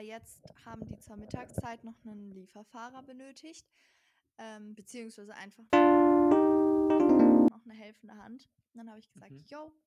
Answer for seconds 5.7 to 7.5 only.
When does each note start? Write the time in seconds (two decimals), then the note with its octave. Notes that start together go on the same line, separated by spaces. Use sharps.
5.73 D4 F4
6.31 D#4 G4
6.90 D#4 G4
7.00 D4 F4
7.09 C4 D#4
7.19 A#3 D4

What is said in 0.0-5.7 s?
jetzt haben die zur Mittagszeit noch einen Lieferfahrer benötigt. Ähm, beziehungsweise einfach